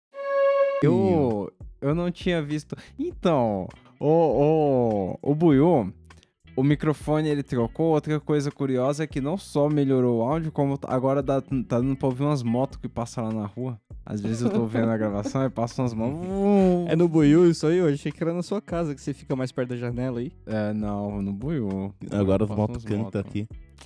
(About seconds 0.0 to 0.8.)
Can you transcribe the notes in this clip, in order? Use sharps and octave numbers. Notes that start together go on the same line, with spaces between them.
C#5